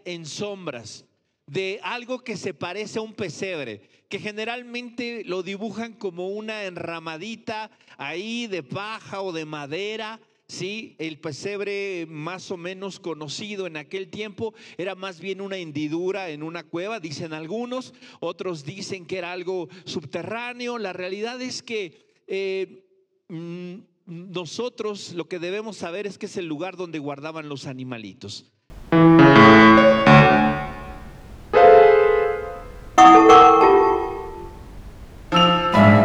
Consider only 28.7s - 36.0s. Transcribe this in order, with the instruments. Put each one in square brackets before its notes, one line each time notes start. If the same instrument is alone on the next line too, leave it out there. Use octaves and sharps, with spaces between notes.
[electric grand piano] E3
C#3
A2
C#5
D2
G#4 A4 B4 C5 F5
[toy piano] E4 F#5 C#6 D#6
A4 A5
A#4 F#5 G5 C#6 D6
F4 G4 A5
[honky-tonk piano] F3 E6 F7
[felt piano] A#1 E5 B5 [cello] G#2 [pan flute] G3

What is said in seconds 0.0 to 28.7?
en sombras, de algo que se parece a un pesebre, que generalmente lo dibujan como una enramadita ahí de paja o de madera. Sí, el pesebre más o menos conocido en aquel tiempo era más bien una hendidura en una cueva, dicen algunos, otros dicen que era algo subterráneo. La realidad es que eh, mm, nosotros lo que debemos saber es que es el lugar donde guardaban los animalitos.